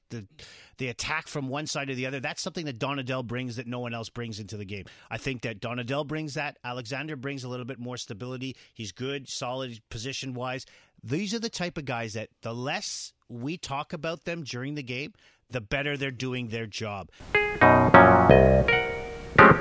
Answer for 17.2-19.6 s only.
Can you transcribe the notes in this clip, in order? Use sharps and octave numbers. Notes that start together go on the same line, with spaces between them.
G#4
F#2 B2 D#4
F#2 A#2 F3 F#3 C#4
C2 D#5
A#4 F#5
F3 G#3 A3 C4 C#4 G4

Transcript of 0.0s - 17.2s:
the the attack from one side to the other. That's something that Donadel brings that no one else brings into the game. I think that Donadel brings that. Alexander brings a little bit more stability. He's good, solid position wise. These are the type of guys that the less we talk about them during the game, the better they're doing their job.